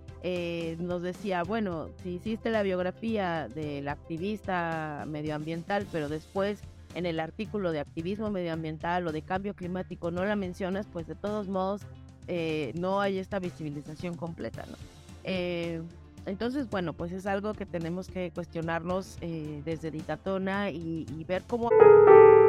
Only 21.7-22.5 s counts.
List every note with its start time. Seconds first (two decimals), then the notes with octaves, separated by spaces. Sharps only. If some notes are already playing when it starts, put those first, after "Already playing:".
Already playing: A4 B4
21.80 G#4 A#4
22.07 G4 A4